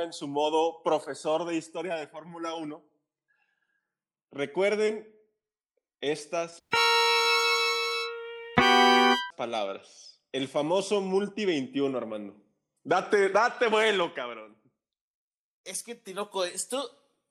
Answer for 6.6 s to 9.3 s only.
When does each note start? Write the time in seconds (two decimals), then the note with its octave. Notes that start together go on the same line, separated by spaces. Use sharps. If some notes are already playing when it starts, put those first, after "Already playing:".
6.73 A#4 C#6 E6
8.58 B3 F#4 G4 B5 G6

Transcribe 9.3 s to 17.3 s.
palabras. El famoso Multi 21, Armando. Date, date vuelo, cabrón. Es que, Tinoco, esto